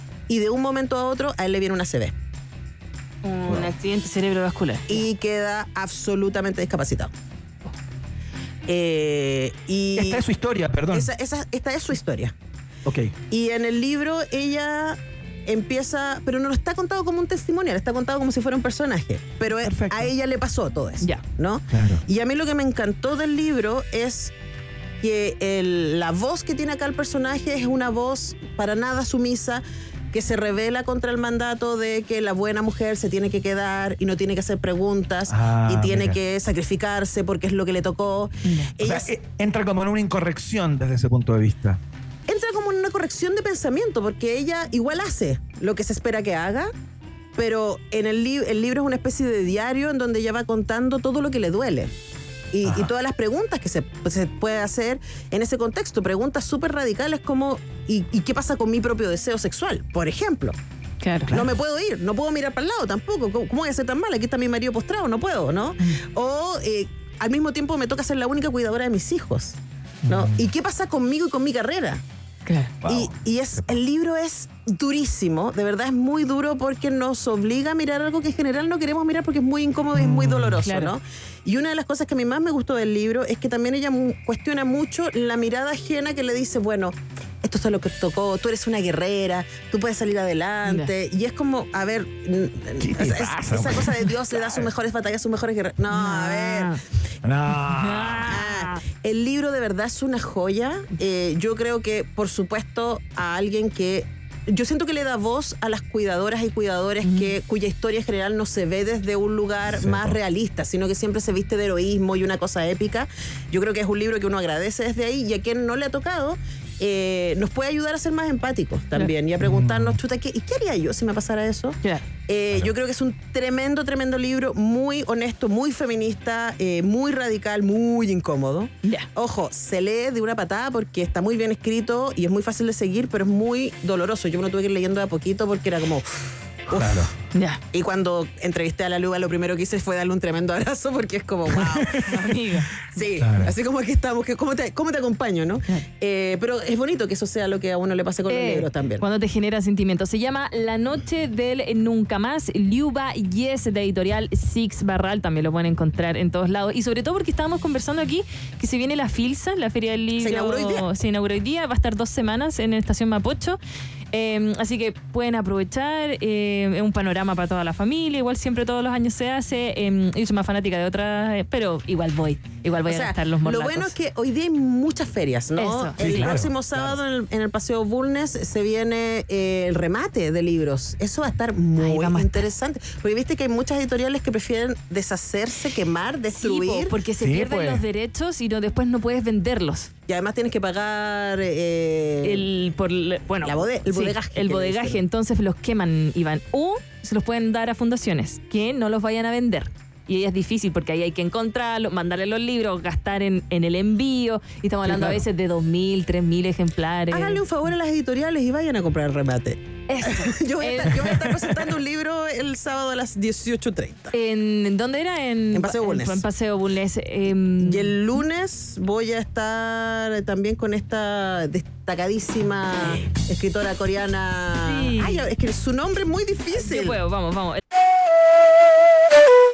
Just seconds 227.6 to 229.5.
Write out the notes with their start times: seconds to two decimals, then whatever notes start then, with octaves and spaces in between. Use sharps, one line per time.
227.73 F#5
228.07 E5
229.10 D5
229.27 B4